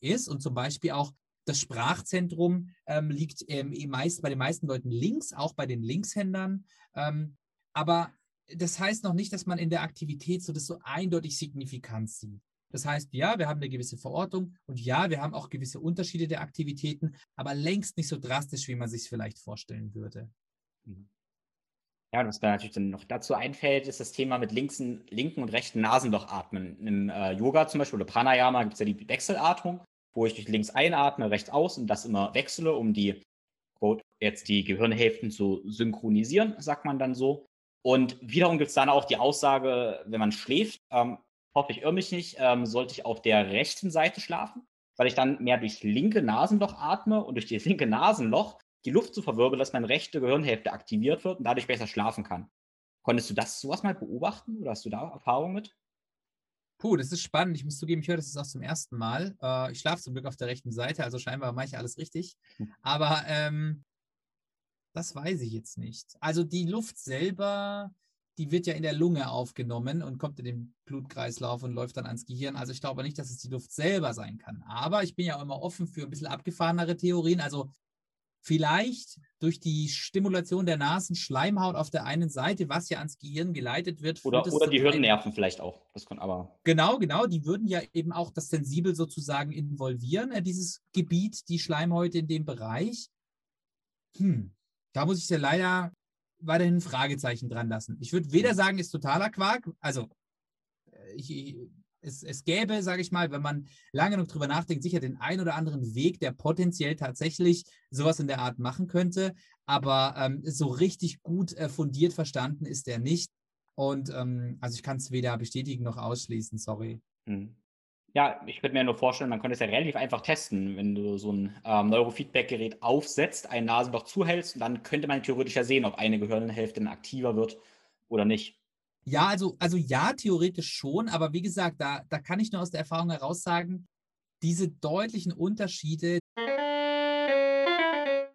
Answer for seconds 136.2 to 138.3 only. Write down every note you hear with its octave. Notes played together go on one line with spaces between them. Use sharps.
A#3
C#4
D4
C#4
F4
E4
D4
C#4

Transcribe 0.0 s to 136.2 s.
ist und zum Beispiel auch das Sprachzentrum ähm, liegt ähm, meist bei den meisten Leuten links, auch bei den Linkshändern. Ähm, aber das heißt noch nicht, dass man in der Aktivität so das so eindeutig signifikant sieht. Das heißt, ja, wir haben eine gewisse Verortung und ja, wir haben auch gewisse Unterschiede der Aktivitäten, aber längst nicht so drastisch, wie man sich vielleicht vorstellen würde. Mhm. Ja, und was mir natürlich dann noch dazu einfällt, ist das Thema mit linksen, linken und rechten Nasenloch atmen. Im äh, Yoga zum Beispiel oder Pranayama gibt es ja die Wechselatmung, wo ich durch links einatme, rechts aus und das immer wechsle, um die, jetzt die Gehirnhälften zu synchronisieren, sagt man dann so. Und wiederum gibt es dann auch die Aussage, wenn man schläft, ähm, hoffe ich irre mich nicht, ähm, sollte ich auf der rechten Seite schlafen, weil ich dann mehr durchs linke Nasenloch atme und durch das linke Nasenloch die Luft so verwirbel, dass meine rechte Gehirnhälfte aktiviert wird und dadurch besser schlafen kann. Konntest du das sowas mal beobachten oder hast du da Erfahrung mit? Puh, das ist spannend. Ich muss zugeben, ich höre das ist auch zum ersten Mal. Äh, ich schlafe zum Glück auf der rechten Seite, also scheinbar mache ich alles richtig. Hm. Aber ähm, das weiß ich jetzt nicht. Also die Luft selber, die wird ja in der Lunge aufgenommen und kommt in den Blutkreislauf und läuft dann ans Gehirn. Also ich glaube nicht, dass es die Luft selber sein kann. Aber ich bin ja auch immer offen für ein bisschen abgefahrenere Theorien. Also vielleicht durch die Stimulation der Nasenschleimhaut auf der einen Seite, was ja ans Gehirn geleitet wird. Oder, oder die Hirnnerven vielleicht auch. Das kann aber. Genau, genau. Die würden ja eben auch das sensibel sozusagen involvieren, äh, dieses Gebiet, die Schleimhäute in dem Bereich. Hm, da muss ich ja leider weiterhin ein Fragezeichen dran lassen. Ich würde weder sagen, ist totaler Quark, also äh, ich, es, es gäbe, sage ich mal, wenn man lange genug drüber nachdenkt, sicher den einen oder anderen Weg, der potenziell tatsächlich sowas in der Art machen könnte. Aber ähm, so richtig gut äh, fundiert verstanden ist der nicht. Und ähm, also ich kann es weder bestätigen noch ausschließen, sorry. Hm. Ja, ich könnte mir nur vorstellen, man könnte es ja relativ einfach testen, wenn du so ein ähm, Neurofeedback-Gerät aufsetzt, ein Nasenloch zuhältst dann könnte man theoretisch ja sehen, ob eine Gehirnhälfte aktiver wird oder nicht. Ja, also, also ja, theoretisch schon, aber wie gesagt, da, da kann ich nur aus der Erfahrung heraus sagen, diese deutlichen Unterschiede,